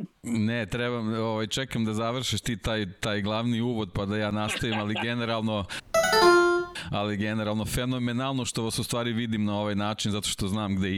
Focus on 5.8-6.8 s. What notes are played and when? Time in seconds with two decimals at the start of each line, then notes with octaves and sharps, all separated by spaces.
5.95 E5
6.04 F#5
6.13 A4
6.22 F4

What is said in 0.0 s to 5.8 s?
Ne, trebam, ovaj, čekam da završiš ti taj, taj glavni uvod pa da ja nastavim, ali generalno,